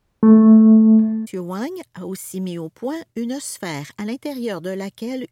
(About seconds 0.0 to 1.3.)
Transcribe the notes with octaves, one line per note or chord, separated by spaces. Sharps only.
A3